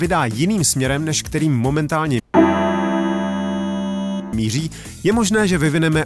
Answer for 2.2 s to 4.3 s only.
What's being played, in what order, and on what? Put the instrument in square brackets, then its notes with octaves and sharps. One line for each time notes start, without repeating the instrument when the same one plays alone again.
[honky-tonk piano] F2 E4 [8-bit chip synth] G3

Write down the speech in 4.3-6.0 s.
míří, je možné, že vyvineme